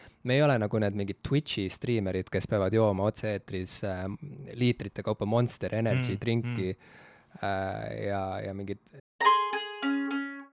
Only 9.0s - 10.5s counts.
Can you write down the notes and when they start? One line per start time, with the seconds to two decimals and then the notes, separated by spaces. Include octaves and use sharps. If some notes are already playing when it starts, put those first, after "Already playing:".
9.21 A#5
9.25 G#4 C6
9.53 G#4
9.82 C#4
10.11 C#4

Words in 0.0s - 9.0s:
me ei ole nagu need mingid Twitch'i striimerid, kes peavad jooma otse-eetris äh, liitrite kaupa Monster Energy mm, drinki mm. Äh, ja, ja mingid